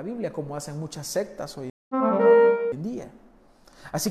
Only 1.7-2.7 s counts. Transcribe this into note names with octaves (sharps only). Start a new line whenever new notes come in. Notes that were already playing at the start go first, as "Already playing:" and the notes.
C4
A3
G3
A#4